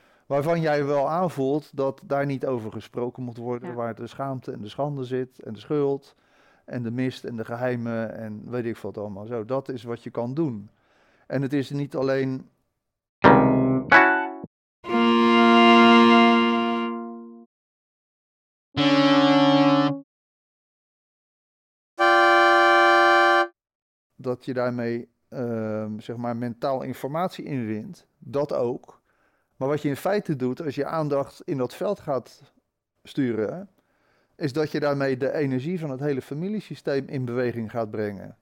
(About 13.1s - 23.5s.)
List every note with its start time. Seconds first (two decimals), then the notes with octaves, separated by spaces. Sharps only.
13.24 C#2 C3 D#3 G3
13.92 C#4 E4 F#4 F#5 A5
14.89 A#3 F4
18.77 D3 C#4
22.00 F4 D5 G5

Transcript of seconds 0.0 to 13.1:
waarvan jij wel aanvoelt dat daar niet over gesproken moet worden, Ja. waar de schaamte en de schande zit en de schuld en de mist en de geheimen en weet ik wat allemaal. Zo, dat is wat je kan doen. En het is niet alleen